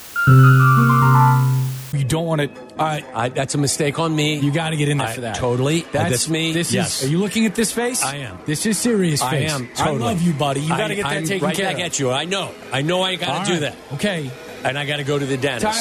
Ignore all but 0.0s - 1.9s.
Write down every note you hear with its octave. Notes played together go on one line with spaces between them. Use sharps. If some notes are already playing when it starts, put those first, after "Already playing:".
F6
C3 E6 F#6
F#6
D#6 F6
C3
D6 E6
A#3 C#6 D#6
C6 D6
C3 A#5 C6
A5 B5